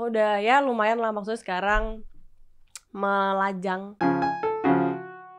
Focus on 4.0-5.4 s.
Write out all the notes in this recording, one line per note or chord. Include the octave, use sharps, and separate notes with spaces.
C#3 F3 G#5
G#5
A4
C#3 F3 F#4